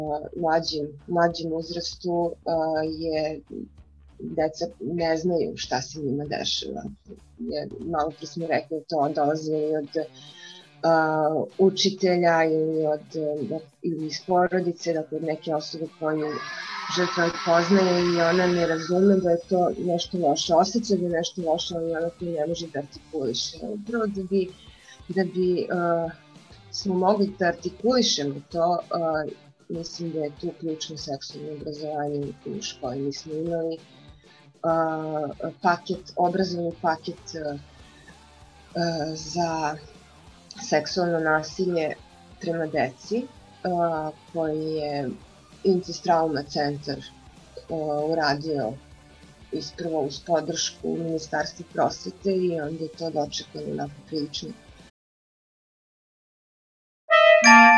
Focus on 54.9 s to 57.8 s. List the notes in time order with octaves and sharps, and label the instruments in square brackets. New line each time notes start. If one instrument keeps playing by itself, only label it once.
[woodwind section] D#5 E5
[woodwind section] A#3 [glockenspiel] A5 A6 D7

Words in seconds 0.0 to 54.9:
mlađim, mlađim uzrastu uh, je deca ne znaju šta se njima dešava. Jer malo pre smo rekli to dolazi od uh, učitelja ili od uh, ili iz porodice, dakle od neke osobe koju žrtva poznaje i ona ne razume da je to nešto loše, osjeća da je nešto loše, ali ona to ne može da artikuliše. Upravo da bi, da bi uh, smo mogli da artikulišemo to, uh, mislim da je tu ključno seksualno obrazovanje u školi. Mi smo imali uh, paket, obrazovni paket uh, uh, za seksualno nasilje prema deci a, koji je Incest Trauma centar uradio isprvo uz podršku Ministarstva prosvete i onda je to dočekano na prilično